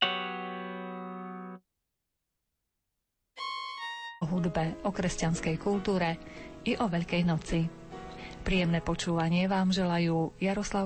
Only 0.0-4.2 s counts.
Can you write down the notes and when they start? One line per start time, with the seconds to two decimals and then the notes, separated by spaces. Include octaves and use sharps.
0.02 F#3 B3 G4 C#5 F#5
3.37 C6 C#6
3.80 A#5